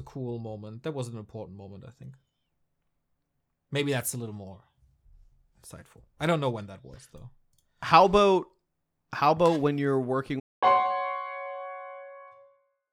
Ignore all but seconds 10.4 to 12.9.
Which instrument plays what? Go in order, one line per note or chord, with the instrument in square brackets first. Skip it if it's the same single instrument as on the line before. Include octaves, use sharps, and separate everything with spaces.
[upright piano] C#5 F#5 C6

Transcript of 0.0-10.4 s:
a cool moment. That was an important moment, I think. Maybe that's a little more insightful. I don't know when that was though. How about how about when you're working